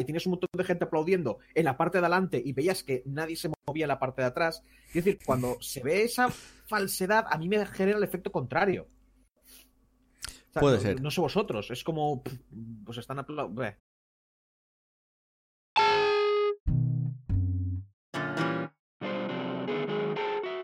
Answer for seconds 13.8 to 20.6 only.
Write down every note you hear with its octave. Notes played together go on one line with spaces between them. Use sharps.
G#4 A5
B2 D#3
F#2 C4
F#2 A#2 D3 C#4
A#2 E3 G3 C#4
B2 G3 D4 F4 C5
C3 F3 F#3 C4 D4
D3 D#3 G#3 A3 B3 G#4
D#3 F#3 G#3 G#4
G#4 A4 C5 G5 A5 A#5
F#4 E5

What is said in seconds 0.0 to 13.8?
tienes un montón de gente aplaudiendo en la parte de adelante y veías que nadie se movía en la parte de atrás. Es decir, cuando se ve esa falsedad, a mí me genera el efecto contrario. Sea, Puede no, ser. No sé vosotros, es como. Pues están aplaudiendo.